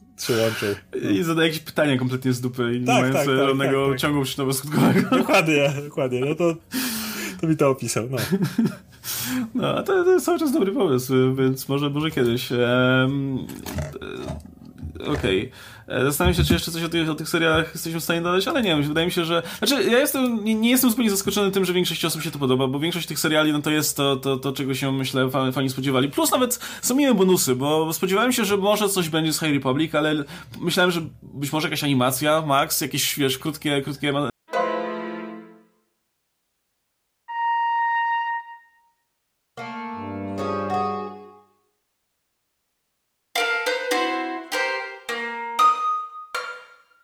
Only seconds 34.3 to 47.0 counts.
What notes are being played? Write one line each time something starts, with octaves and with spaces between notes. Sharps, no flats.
F3 G#3 A3 E4 B4 C5 F5 C6
A#5
A3 A#3
G2
F3 C#4 G#4
F#4 G#4
A4 A#4 F5
B4 C5 A#5 F#6
C4 E4 F#4 C5
G4 A#4 C5
A#3
D#6
F6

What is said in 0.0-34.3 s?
przyłączył. I zadaje jakieś pytania kompletnie z dupy i tak, nie mające tak, tak, żadnego tak, tak. ciągu przyczynowo-skutkowego. Dokładnie, dokładnie. No to, to mi to opisał, no. No, a to, to jest cały czas dobry pomysł, więc może, może kiedyś. Um, Okej. Okay. E, zastanawiam się, czy jeszcze coś o tych, o tych serialach jesteśmy w stanie dodać, ale nie wiem, wydaje mi się, że... Znaczy, ja jestem, nie, nie jestem zupełnie zaskoczony tym, że większości osób się to podoba, bo większość tych seriali, no to jest to, to, to czego się, myślę, fani spodziewali. Plus nawet są miłe bonusy, bo spodziewałem się, że może coś będzie z High Republic, ale myślałem, że być może jakaś animacja, max, jakieś, wiesz, krótkie, krótkie,